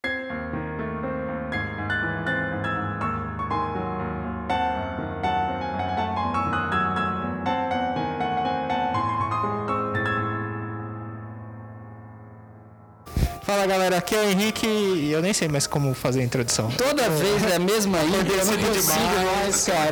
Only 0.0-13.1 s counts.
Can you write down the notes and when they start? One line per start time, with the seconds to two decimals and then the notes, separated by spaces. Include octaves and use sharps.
0.04 C4 G#6 C7
0.30 D#2
0.53 D#3
0.79 A3
1.03 C4
1.28 D#2
1.52 G#2 G#6 C7
1.78 G#2
1.90 F#6 A6
2.02 E3
2.26 C4 F#6 A6
2.52 G#2
2.64 E6 G#6
2.76 G#2
3.01 D#2 C#6 E6
3.26 D#2
3.39 C#6
3.50 D#3 G#5 C6
3.75 F#3
3.99 D#2
4.24 D#2
4.49 C4 F#5 A5
4.75 F#2
4.98 D#3
5.23 F#3 F#5 A5
5.48 C4
5.61 G#5
5.74 F#2
5.79 F#5
5.89 G#5
5.97 A3 F#5 A5
6.16 G#5 C6
6.22 E2
6.34 C#6 E6
6.47 D#3
6.53 D#6 F#6
6.72 F#3 E6 G#6
6.96 A3 E6 G#6
7.21 E2
7.46 C4 F#5 A5
7.71 E2 F#5
7.96 D#3 G#5
8.20 A3 F#5
8.37 F#5
8.45 C4 G#5
8.70 E2 F#5 A5
8.94 A2 G#5 C6
9.09 C6
9.20 A2 C#6
9.31 C6 D#6
9.43 G#3
9.68 C4 C#6 E6
9.94 A2 A6
10.06 E6 G#6
10.17 A2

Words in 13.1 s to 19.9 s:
Fala galera, aqui é o Henrique e eu nem sei mais como fazer a introdução. Toda vez é a mesma intro, eu não consigo mais, cara.